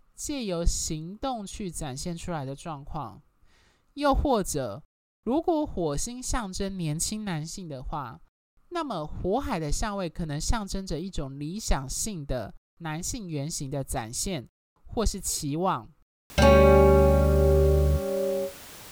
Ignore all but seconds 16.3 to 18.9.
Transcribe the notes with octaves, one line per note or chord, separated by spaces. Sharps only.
D2 G3 C#4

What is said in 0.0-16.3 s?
借由行动去展现出来的状况，又或者如果火星象征年轻男性的话，那么火海的相位可能象征着一种理想性的男性原型的展现。或是期望。